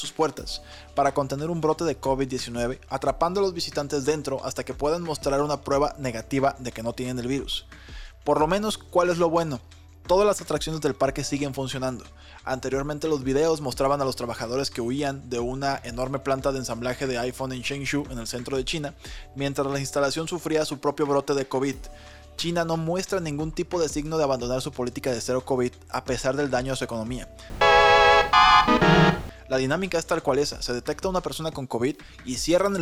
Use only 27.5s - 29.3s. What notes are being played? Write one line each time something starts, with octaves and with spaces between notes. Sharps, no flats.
G#4 B4 C#5 E5 G#5
F#5 G#5 A5 C6 D6 D#6
A3 B3 D#4
D#3 E3 F#3 F4 G#4 A#4